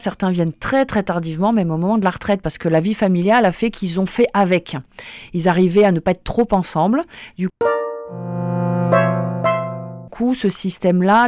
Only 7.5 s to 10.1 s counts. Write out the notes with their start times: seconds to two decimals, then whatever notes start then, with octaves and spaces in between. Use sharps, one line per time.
7.61 A#4 D5
8.10 B2 F3
8.92 C5 C#5 E5
9.44 E5 C6